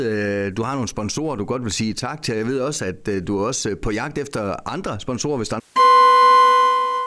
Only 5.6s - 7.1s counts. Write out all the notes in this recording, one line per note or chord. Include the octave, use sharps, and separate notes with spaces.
B4 C6